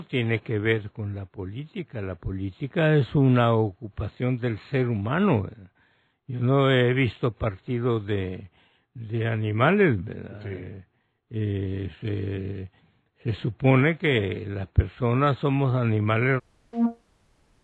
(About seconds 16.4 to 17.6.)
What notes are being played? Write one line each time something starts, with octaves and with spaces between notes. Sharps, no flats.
A#3